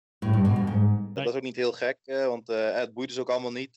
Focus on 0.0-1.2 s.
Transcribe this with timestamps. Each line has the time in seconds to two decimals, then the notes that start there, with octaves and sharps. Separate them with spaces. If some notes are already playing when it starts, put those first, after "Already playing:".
0.22 A2
0.33 G2
0.45 B2
0.56 F2
0.67 G#2